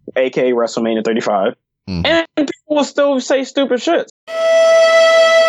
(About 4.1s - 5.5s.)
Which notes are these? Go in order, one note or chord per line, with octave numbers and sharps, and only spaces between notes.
E5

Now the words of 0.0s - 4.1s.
aka WrestleMania 35, Mhm. and people will still say stupid shit.